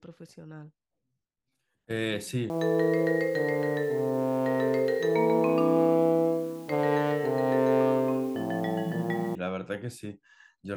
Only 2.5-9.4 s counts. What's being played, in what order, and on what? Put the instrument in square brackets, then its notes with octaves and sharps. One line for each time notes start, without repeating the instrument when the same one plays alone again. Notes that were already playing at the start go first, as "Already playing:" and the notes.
Already playing: [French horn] E3
[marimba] A4
A#4
C5
A#4
C5
[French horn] D3 [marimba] A#4
[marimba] C5
A#4
A4
[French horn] C3
[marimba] A#4
A4
C5
A#4
[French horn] E3 [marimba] A4
[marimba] A#3
A#3
C4
D4
[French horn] D3 [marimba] C5
[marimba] A#4
A4
A#4
[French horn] C3 [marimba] A#4
[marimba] A#4
A4
A4
D4
C4
[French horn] A2 [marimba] F3
[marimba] F3
G3
E3
[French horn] A#2 [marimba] F3
[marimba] G3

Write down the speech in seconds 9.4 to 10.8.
la verdad que sí. Yo